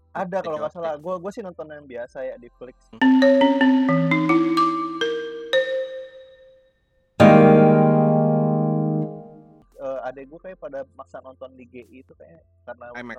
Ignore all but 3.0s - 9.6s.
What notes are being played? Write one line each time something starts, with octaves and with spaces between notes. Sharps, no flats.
C4
C#5
C#4
C4
E3
D#4
E4
D6
A#4
C5
D#3 G3 G#3 A#3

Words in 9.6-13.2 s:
Eh, adek gue kayak pada maksa nonton di GI itu kayak karena IMAX.